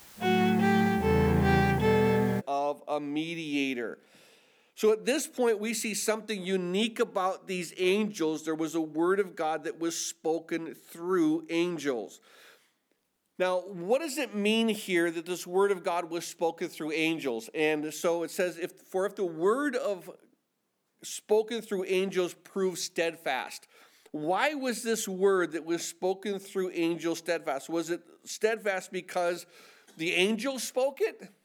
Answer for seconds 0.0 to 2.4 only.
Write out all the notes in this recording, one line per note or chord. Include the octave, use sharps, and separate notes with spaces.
A2 F#3 A3 F#4
G4
E2 C#3 G3 A4
G4
B2 G3 A4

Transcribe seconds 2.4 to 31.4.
of a mediator. So at this point, we see something unique about these angels. There was a word of God that was spoken through angels. Now, what does it mean here that this word of God was spoken through angels? And so it says, if, for if the word of spoken through angels proves steadfast. Why was this word that was spoken through angels steadfast? Was it steadfast because the angel spoke it